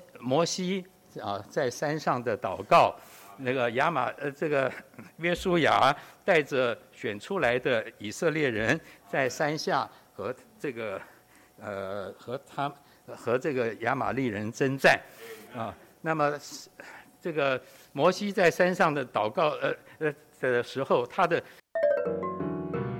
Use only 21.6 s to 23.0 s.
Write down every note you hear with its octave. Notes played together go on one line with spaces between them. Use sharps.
E5
D5
C#5
B4
F#2 E3 A#3 A#4
F#4
E2 D3 F#3 C#4 E4
C#2 B2 G3 A#3 A#4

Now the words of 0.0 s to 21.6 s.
摩西啊在山上的祷告，那个亚玛呃这个约书亚带着选出来的以色列人在山下和这个呃和他和这个亚玛利人征战啊，那么。这个摩西在山上的祷告，呃呃的时候，他的